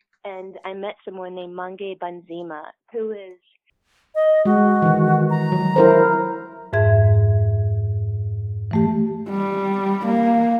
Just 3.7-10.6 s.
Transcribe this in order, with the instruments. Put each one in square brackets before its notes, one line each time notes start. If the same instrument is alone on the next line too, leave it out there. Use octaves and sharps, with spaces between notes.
[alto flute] D#5
[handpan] G#3 [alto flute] F#4
[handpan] D#3 E3
[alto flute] A#5
[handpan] F#3
E4 A#4 C5
[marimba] F2 G#2 G#4 E5 G#6
E3 A3 G4
[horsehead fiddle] G3
A#3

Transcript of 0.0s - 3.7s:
And I met someone named Mange Banzima, who is